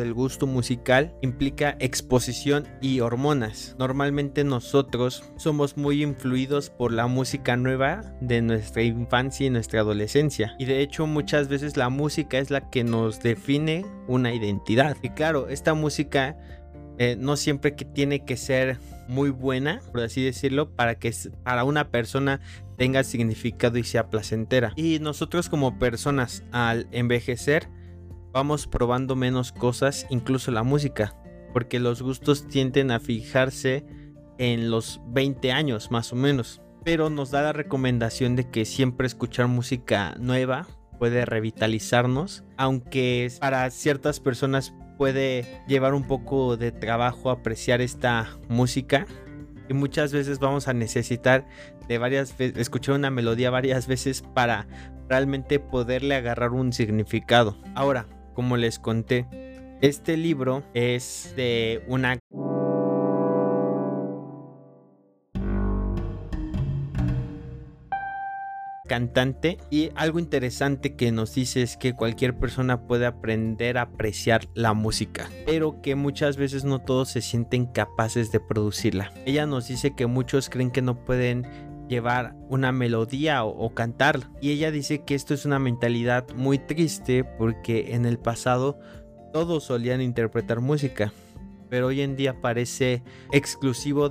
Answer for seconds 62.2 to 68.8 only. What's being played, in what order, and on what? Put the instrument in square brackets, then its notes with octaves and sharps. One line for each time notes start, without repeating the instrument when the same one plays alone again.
[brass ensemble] C#3 E3 F#3 G3 B3 D4
[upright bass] G1
D#3
D#4
F2 C#3
B1 D4
D#3
[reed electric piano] G5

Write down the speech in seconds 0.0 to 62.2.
del gusto musical implica exposición y hormonas. Normalmente nosotros somos muy influidos por la música nueva de nuestra infancia y nuestra adolescencia. Y de hecho muchas veces la música es la que nos define una identidad. Y claro, esta música eh, no siempre que tiene que ser muy buena, por así decirlo, para que para una persona tenga significado y sea placentera. Y nosotros como personas al envejecer vamos probando menos cosas, incluso la música, porque los gustos tienden a fijarse en los 20 años más o menos. Pero nos da la recomendación de que siempre escuchar música nueva puede revitalizarnos, aunque para ciertas personas puede llevar un poco de trabajo apreciar esta música y muchas veces vamos a necesitar de varias escuchar una melodía varias veces para realmente poderle agarrar un significado. Ahora, como les conté, este libro es de una